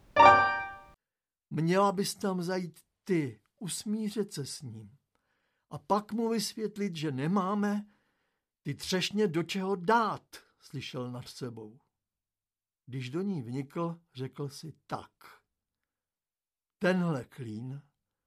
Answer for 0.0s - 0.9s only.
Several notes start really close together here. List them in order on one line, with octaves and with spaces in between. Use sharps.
D5 A#5 D6 G5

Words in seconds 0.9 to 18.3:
Měla bys tam zajít ty, usmířet se s ním. A pak mu vysvětlit, že nemáme ty třešně do čeho dát, slyšel nad sebou. Když do ní vnikl, řekl si tak. Tenhle klín,